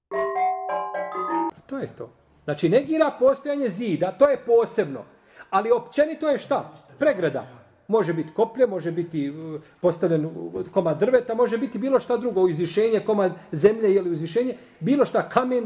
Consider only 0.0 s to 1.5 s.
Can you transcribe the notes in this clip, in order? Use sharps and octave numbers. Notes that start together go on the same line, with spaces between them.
G4 E5 C6
F#5
D5 G#5 C6
D5 F5 G5
F#4 D#6
D#4 E4 G#5